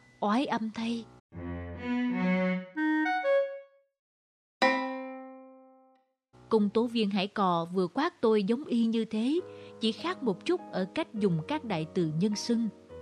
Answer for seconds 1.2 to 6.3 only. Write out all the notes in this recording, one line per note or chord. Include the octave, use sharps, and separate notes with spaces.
F2
B3
F#3
D#4
F#5
C#5
C4 B5